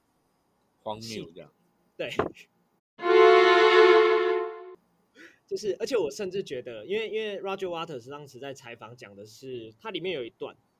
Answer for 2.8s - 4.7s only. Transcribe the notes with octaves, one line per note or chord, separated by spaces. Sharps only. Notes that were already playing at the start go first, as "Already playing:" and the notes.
F4 F#4 A4